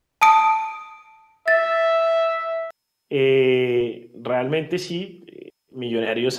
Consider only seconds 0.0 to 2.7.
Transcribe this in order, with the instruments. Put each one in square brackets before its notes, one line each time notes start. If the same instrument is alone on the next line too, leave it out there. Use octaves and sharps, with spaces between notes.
[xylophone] A5 D#6 D7
[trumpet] E5 [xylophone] A6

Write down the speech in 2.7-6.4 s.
Eh, realmente sí, eh, Millonarios